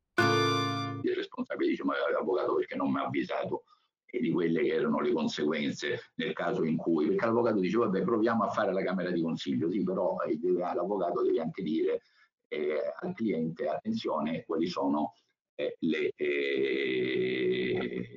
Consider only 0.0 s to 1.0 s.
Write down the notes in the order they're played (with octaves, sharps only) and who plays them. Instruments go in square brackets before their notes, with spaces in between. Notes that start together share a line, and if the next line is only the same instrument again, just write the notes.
[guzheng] A2 C#3 A#3 [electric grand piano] F4 [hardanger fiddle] D6 [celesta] F#6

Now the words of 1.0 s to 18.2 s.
di responsabilità, dice ma l'avvocato perché non mi ha avvisato? E di quelle che erano le conseguenze nel caso in cui, perché l'avvocato dice vabbè proviamo a fare la Camera di Consiglio, sì però eh, l'avvocato deve anche dire eh, al cliente attenzione quali sono eh, le, eh,